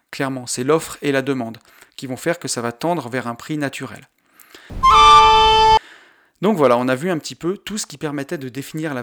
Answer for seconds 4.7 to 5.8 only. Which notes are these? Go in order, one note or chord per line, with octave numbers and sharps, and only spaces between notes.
C6
A4 D6 E6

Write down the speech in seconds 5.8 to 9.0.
Donc voilà, on a vu un petit peu tout ce qui permettait de définir la